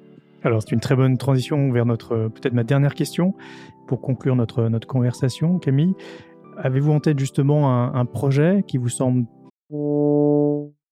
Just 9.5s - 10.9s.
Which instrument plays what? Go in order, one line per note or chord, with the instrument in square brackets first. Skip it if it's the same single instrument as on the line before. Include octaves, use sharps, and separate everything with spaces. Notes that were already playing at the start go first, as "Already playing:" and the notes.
[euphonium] D3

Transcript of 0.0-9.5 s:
Alors, c'est une très bonne transition vers notre peut-être ma dernière question pour conclure notre notre conversation, Camille. Avez-vous en tête justement un, projet qui vous semble